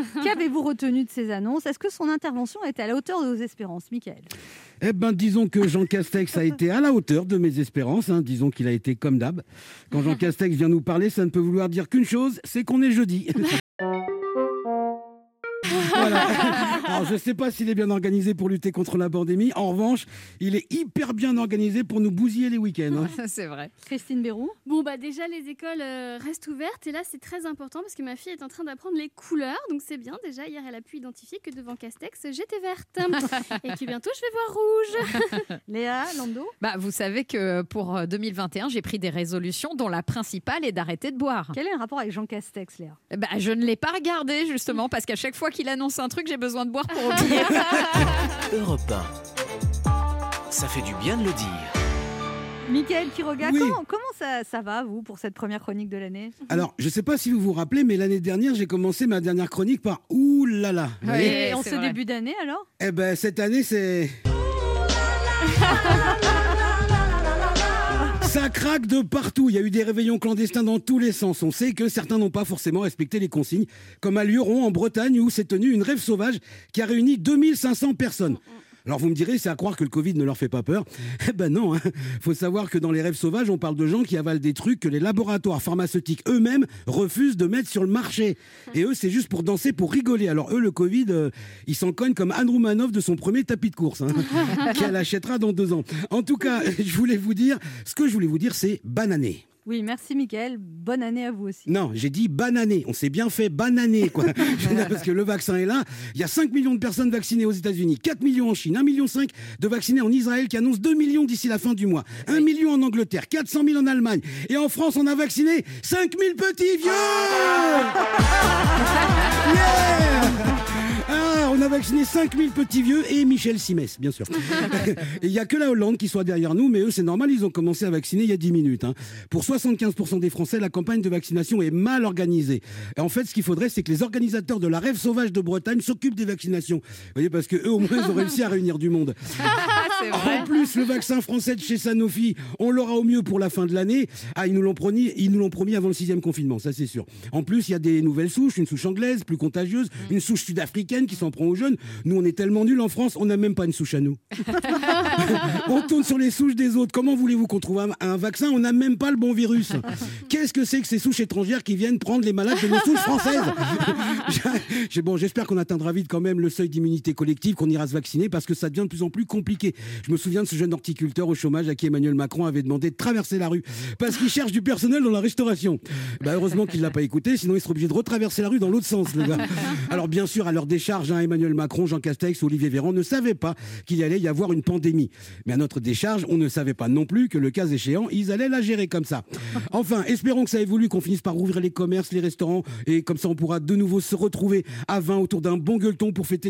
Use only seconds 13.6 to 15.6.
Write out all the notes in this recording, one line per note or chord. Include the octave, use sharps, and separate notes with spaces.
F#3 D5
F#5
G4
G4
C4
A#3
A#4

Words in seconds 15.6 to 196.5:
voilà. Alors, je sais pas s'il est bien organisé pour lutter contre la pandémie. En revanche, il est hyper bien organisé pour nous bousiller les week-ends. hein. C'est vrai. Christine Bérou Bon, bah déjà, les écoles euh, restent ouvertes. Et là, c'est très important parce que ma fille est en train d'apprendre les couleurs. Donc, c'est bien. Déjà, hier, elle a pu identifier que devant Castex, j'étais verte. et que bientôt, je vais voir rouge. Léa Lando? Bah, vous savez que pour euh, 2021, j'ai pris des résolutions dont la principale est d'arrêter de boire. Quel est le rapport avec Jean Castex, Léa? Bah, je ne l'ai pas regardé justement parce qu'à chaque fois qu'il annonce un truc, j'ai besoin de boire pour oublier. 1. Europe 1. Ça fait du bien de le dire. Michael Quiroga, Oui. comment, comment ça, ça va, vous, pour cette première chronique de l'année? Alors, je sais pas si vous vous rappelez, mais l'année dernière, j'ai commencé ma dernière chronique par Ouh là là. Et en ce vrai. début d'année, alors? Eh ben, cette année, c'est. Ça craque de partout. Il y a eu des réveillons clandestins dans tous les sens. On sait que certains n'ont pas forcément respecté les consignes, comme à Lyon, en Bretagne, où s'est tenue une rêve sauvage qui a réuni 2500 personnes. Alors vous me direz, c'est à croire que le Covid ne leur fait pas peur. Eh ben non, hein. faut savoir que dans les rêves sauvages, on parle de gens qui avalent des trucs que les laboratoires pharmaceutiques eux-mêmes refusent de mettre sur le marché. Et eux, c'est juste pour danser, pour rigoler. Alors eux, le Covid, euh, ils s'en cognent comme Anne Roumanoff de son premier tapis de course, hein, qu'elle achètera dans deux ans. En tout cas, je voulais vous dire, ce que je voulais vous dire, c'est banané. Oui, merci Michael. Bonne année à vous aussi. Non, j'ai dit banané. On s'est bien fait quoi. Je veux dire, Parce que le vaccin est là. Il y a 5 millions de personnes vaccinées aux États-Unis, 4 millions en Chine, 1,5 million de vaccinés en Israël qui annonce 2 millions d'ici la fin du mois, 1 million en Angleterre, 400 000 en Allemagne. Et en France, on a vacciné 5 000 petits vieux Yeah Ah, on a vacciné 5000 petits vieux et Michel Simès, bien sûr. il n'y a que la Hollande qui soit derrière nous, mais eux, c'est normal, ils ont commencé à vacciner il y a 10 minutes. hein. Pour 75% des Français, la campagne de vaccination est mal organisée. Et en fait, ce qu'il faudrait, c'est que les organisateurs de la rêve sauvage de Bretagne s'occupent des vaccinations. Vous voyez, parce que eux, au moins, ils ont réussi à réunir du monde. vrai. En plus, le vaccin français de chez Sanofi, on l'aura au mieux pour la fin de l'année. Ah, ils nous l'ont promis, ils nous l'ont promis avant le sixième confinement, ça c'est sûr. En plus, il y a des nouvelles souches, une souche anglaise, plus contagieuse, une souche sud-africaine qui s'en prend aux jeunes. Nous, on est tellement nuls en France, on n'a même pas une souche à nous. on tourne sur les souches des autres. Comment voulez-vous qu'on trouve un, un vaccin? On n'a même pas le bon virus. Qu'est-ce que c'est que ces souches étrangères qui viennent prendre les malades de nos souches françaises? Bon, j'espère qu'on atteindra vite quand même le seuil d'immunité collective, qu'on ira se vacciner parce que ça devient de plus en plus compliqué. Je me souviens de ce jeune horticulteur au chômage à qui Emmanuel Macron avait demandé de traverser la rue parce qu'il cherche du personnel dans la restauration. Bah, heureusement qu'il l'a pas écouté, sinon il serait obligé de retraverser la rue dans l'autre sens, le gars. Alors bien sûr, à leur décharge, hein, Emmanuel Macron, Jean Castex, Olivier Véran ne savaient pas qu'il allait y avoir une pandémie. Mais à notre décharge, on ne savait pas non plus que le cas échéant, ils allaient la gérer comme ça. Enfin, espérons que ça évolue, qu'on finisse par rouvrir les commerces, les restaurants, et comme ça on pourra de nouveau se retrouver à 20 autour d'un bon gueuleton pour fêter